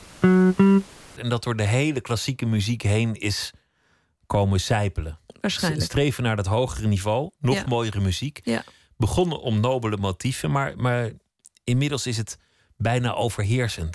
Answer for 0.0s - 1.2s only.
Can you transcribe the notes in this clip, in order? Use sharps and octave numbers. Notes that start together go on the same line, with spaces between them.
F#3
G3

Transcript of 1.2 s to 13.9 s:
en dat door de hele klassieke muziek heen is komen zijpelen. Waarschijnlijk. Streven naar dat hogere niveau, nog Ja. mooiere muziek. Ja. Begonnen om nobele motieven, maar, maar inmiddels is het bijna overheersend.